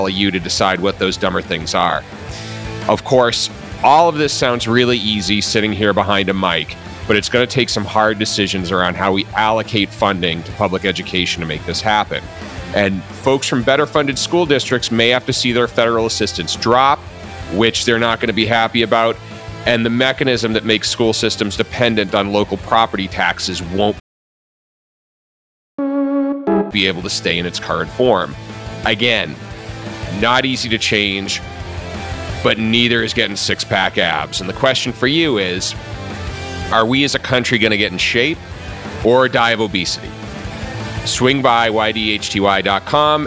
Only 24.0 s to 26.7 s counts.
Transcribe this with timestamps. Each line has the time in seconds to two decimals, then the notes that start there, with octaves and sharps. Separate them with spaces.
25.78 C#4
26.47 G3 E4 G#4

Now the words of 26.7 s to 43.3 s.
be able to stay in its current form. Again, not easy to change, but neither is getting six pack abs. And the question for you is are we as a country going to get in shape or die of obesity? Swing by ydhty.com